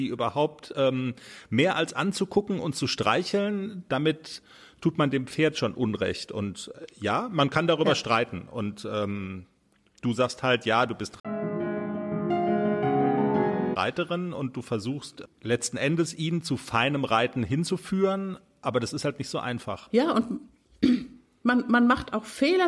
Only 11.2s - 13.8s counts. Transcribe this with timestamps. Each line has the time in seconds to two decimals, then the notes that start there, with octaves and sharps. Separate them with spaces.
11.25 G#3 E5
11.42 F3
11.60 G#3
11.78 G#3
11.95 G#3
12.12 F3
12.29 F3 F5
12.47 G#3
12.65 G#3
12.82 C#3 F#5
12.99 B3 G5
13.18 G#3 A5
13.34 F#3 G#5
13.53 B3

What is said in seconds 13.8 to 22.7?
Reiterin und du versuchst letzten Endes ihn zu feinem Reiten hinzuführen, aber das ist halt nicht so einfach. Ja, und man, man macht auch Fehler,